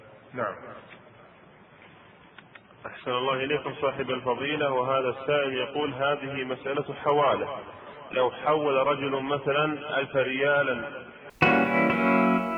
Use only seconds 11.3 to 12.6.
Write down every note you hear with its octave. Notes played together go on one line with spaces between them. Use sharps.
E3 G3 A#3 C#4 F#4
E4
F#3 A#3 C#4 E4